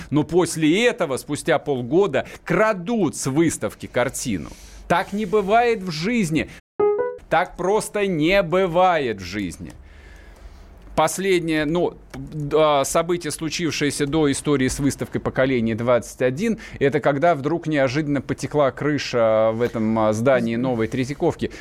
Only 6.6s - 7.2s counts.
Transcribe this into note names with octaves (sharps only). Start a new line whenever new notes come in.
G#4
B4